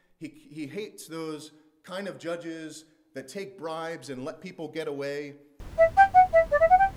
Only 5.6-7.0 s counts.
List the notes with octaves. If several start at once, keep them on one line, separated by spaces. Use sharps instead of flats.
E5
G5
F#5
E5
D5
E5
F#5
G5